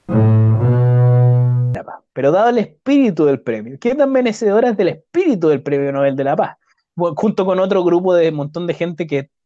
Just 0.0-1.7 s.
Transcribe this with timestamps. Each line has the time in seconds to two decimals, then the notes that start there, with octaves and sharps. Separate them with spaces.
0.10 A2
0.59 B2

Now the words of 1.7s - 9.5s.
la Paz, pero dado el espíritu del premio, ¿qué tan merecedora del espíritu del premio Nobel de la Paz? Junto con otro grupo de montón de gente que